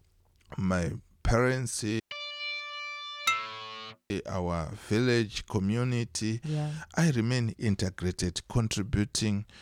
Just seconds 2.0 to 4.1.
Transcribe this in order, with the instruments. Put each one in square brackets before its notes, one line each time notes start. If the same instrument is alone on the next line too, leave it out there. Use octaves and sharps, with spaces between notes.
[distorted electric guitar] D5
[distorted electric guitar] A2 [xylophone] E6 C7 E7